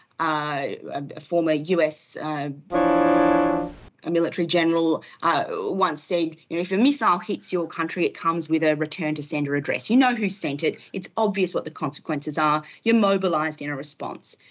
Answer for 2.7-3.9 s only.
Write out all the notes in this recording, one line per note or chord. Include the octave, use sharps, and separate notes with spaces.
E3 F3 D4 C#5